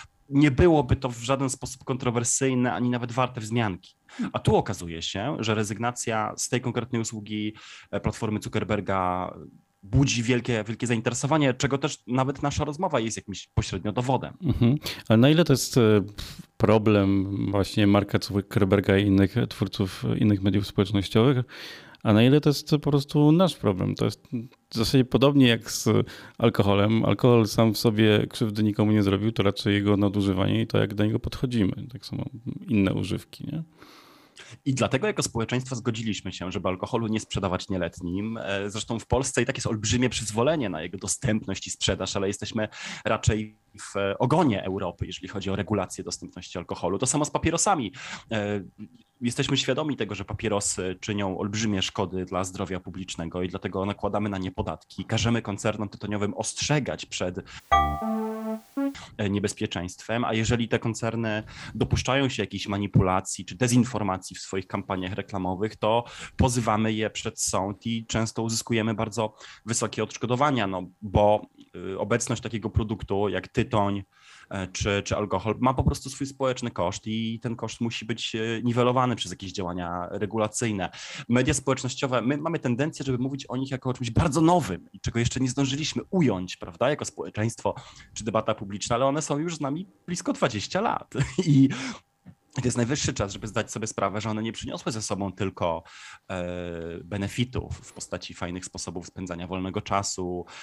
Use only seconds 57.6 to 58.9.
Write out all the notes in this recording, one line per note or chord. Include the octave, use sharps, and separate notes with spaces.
D2 F5 G5 D6
A3
C#4